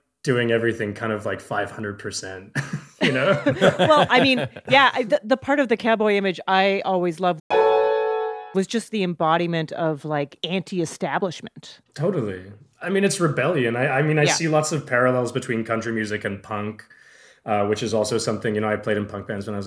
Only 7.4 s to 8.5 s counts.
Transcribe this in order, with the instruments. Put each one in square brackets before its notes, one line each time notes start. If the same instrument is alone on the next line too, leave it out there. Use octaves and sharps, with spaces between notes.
[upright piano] A4 B4 C#5 F#5 G#5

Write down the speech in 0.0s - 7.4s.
doing everything kind of like 500%, you know? well, I mean, yeah, I- the, the part of the cowboy image I always loved